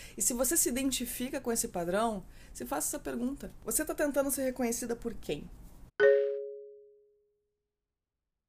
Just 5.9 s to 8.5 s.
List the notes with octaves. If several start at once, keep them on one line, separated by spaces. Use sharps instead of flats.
G#4 C#5